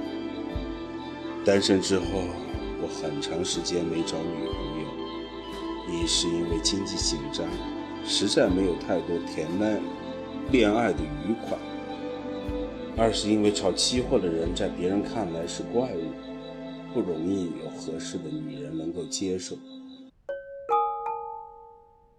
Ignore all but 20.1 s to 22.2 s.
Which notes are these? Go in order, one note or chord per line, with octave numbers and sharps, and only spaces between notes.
C#5
A#4 G#5 D#6
A5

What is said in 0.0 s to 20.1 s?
单身之后，我很长时间没找女朋友。一是因为经济紧张，实在没有太多甜美恋爱的愉快；二是因为炒期货的人在别人看来是怪物，不容易有合适的女人能够接受；